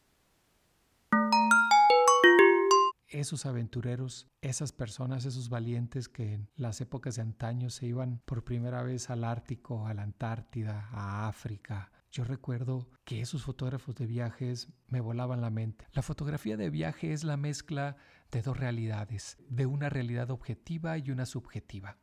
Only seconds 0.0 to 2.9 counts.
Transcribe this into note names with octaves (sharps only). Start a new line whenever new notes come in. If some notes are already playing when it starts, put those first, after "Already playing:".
A3
A#5
F6
G#5
B4
C#6
F4
G4
C6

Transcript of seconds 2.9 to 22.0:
esos aventureros, esas personas, esos valientes que en las épocas de antaño se iban por primera vez al Ártico, a la Antártida, a África. Yo recuerdo que esos fotógrafos de viajes me volaban la mente. La fotografía de viaje es la mezcla de dos realidades, de una realidad objetiva y una subjetiva.